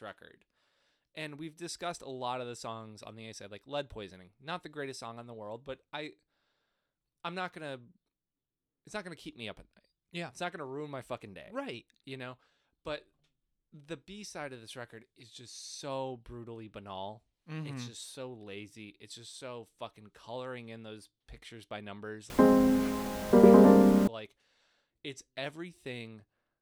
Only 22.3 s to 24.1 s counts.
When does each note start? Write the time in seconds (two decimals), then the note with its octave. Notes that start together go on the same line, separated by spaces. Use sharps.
22.39 G#3 C4
23.33 G3 A#3
23.43 G3 A#3
23.53 G#3 C4
23.64 A#3 D4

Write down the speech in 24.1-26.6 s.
Like, it's everything